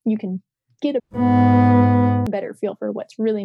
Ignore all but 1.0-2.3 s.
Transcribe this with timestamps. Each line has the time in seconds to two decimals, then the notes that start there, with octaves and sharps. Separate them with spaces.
1.15 G#2 B3